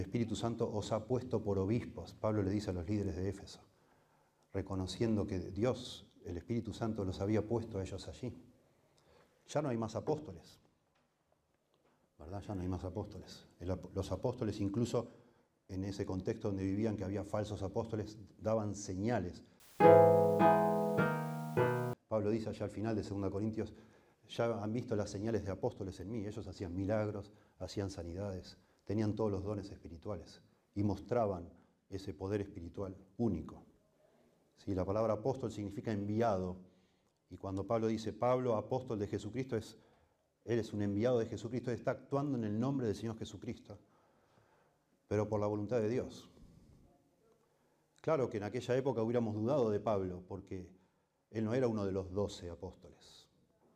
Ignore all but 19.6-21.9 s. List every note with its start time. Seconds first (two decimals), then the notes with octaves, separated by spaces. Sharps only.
19.80 G#2 E3 B3 D#4 G#4
20.39 E3 G#3 B3 D#4
20.97 D#3 A#3 D#4 A#4
21.57 B2 A#3 D#4 B4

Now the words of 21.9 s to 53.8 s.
Pablo dice allá al final de 2 Corintios, ya han visto las señales de apóstoles en mí. Ellos hacían milagros, hacían sanidades, tenían todos los dones espirituales y mostraban ese poder espiritual único. Si La palabra apóstol significa enviado. Y cuando Pablo dice Pablo, apóstol de Jesucristo, es, él es un enviado de Jesucristo, él está actuando en el nombre del Señor Jesucristo, pero por la voluntad de Dios. Claro que en aquella época hubiéramos dudado de Pablo, porque él no era uno de los doce apóstoles.